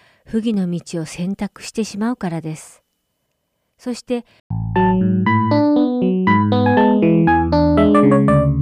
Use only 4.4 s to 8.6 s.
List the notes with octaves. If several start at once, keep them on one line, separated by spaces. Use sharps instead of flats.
A1
F#3 A5
G#2
A2 B5
D4
B3
F#3
G#2 B5
B3
G#5
G#3 A5
E3
E2 G#5
D4
G#3 E5
D5
C#3
C#5
D2 D5